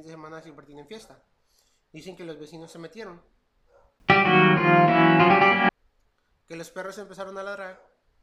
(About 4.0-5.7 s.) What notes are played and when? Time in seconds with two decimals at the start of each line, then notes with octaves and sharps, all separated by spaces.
4.10 G3 G4
4.25 D#3 F#3 G3 A#3 F#4
4.56 F3 F4
4.88 E3 F#3 A#3 C#4 E4
5.19 F3 F4
5.30 G3 G4
5.41 G3 G4
5.51 F#3 A#3 C#4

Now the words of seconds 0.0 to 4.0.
de semana siempre tienen fiesta. Dicen que los vecinos se metieron.